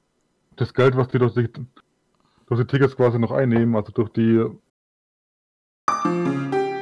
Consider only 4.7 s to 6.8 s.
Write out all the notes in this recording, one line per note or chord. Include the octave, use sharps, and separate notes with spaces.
D6
F3
C#3
G4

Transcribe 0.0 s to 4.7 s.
das Geld, was die durch die, durch die Tickets quasi noch einnehmen, also durch die,